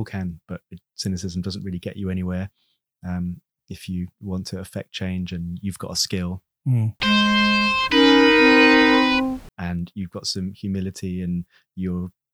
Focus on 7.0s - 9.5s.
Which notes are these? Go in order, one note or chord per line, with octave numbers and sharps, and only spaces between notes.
G#3 C5
C#4 D#4 A#4 B4
C4